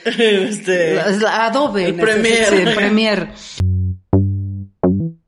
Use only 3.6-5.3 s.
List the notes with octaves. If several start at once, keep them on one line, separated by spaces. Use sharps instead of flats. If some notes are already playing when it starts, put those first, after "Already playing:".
Already playing: F#2
G2
F#2
G2
E3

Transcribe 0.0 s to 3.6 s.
Este, Adobe. El sí, el.